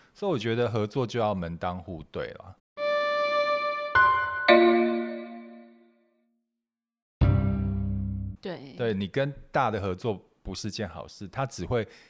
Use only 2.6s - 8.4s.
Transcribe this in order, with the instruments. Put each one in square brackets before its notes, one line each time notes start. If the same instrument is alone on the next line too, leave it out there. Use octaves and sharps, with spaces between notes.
[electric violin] D5
[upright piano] C6 F#6
[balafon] A#3 F4 F#4 D5 D#5 F5
[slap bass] C2 G2 G3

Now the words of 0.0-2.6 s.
所以我觉得合作就要门当户对了。